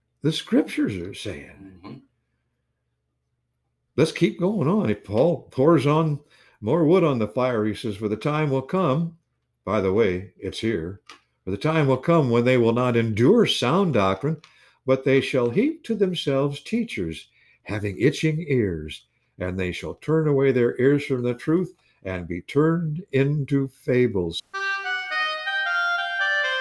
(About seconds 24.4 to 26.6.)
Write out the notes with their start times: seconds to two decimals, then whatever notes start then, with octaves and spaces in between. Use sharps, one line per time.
24.54 G4
24.85 F#5
25.11 D#5
25.46 G5
25.66 F5
25.98 G5
26.20 D5
26.44 C5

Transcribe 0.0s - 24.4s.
the scriptures are saying. Mhm. Let's keep going on. If Paul pours on more wood on the fire, he says, For the time will come, by the way, it's here, for the time will come when they will not endure sound doctrine, but they shall heap to themselves teachers, having itching ears, and they shall turn away their ears from the truth and be turned into fables.